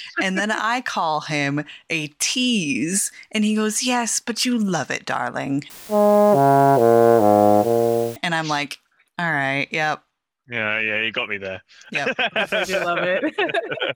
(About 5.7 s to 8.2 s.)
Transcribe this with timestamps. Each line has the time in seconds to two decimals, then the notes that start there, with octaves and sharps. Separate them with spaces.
5.92 G#3
6.34 C#3
6.78 A#2
7.21 G#2
7.64 A#2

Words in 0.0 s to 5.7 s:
And then I call him a tease, and he goes, Yes, but you love it, darling.